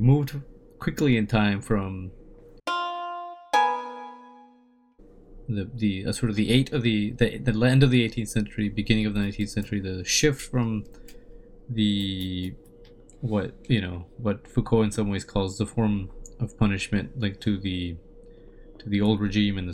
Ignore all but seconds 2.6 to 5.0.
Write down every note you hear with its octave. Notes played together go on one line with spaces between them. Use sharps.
F4
B3 A#4 G#5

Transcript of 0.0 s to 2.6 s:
moved quickly in time from